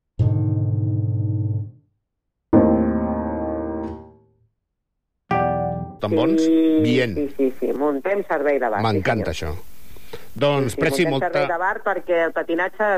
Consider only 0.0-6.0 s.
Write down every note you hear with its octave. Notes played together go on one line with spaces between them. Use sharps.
G#2 B2 D3 D#3
D#2 A2 D#3 C4
B1 E2 G4 D5 F#5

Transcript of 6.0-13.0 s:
tan bons? Sí, Bien. sí, sí, sí, muntem servei de bar. sí, M'encanta això. Doncs, Sí, Preci, muntem molta... servei de bar perquè el patinatge